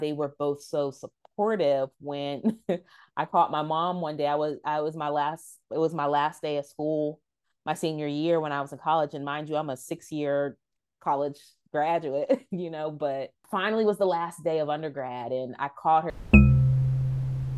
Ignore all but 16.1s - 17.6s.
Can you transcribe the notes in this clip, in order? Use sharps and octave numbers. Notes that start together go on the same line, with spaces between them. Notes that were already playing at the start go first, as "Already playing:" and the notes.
C#2 C3 D#7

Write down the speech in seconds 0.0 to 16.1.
they were both so supportive when I caught my mom one day. I was I was my last it was my last day of school, my senior year when I was in college. And mind you, I'm a six year college graduate, you know, but finally was the last day of undergrad and I called her.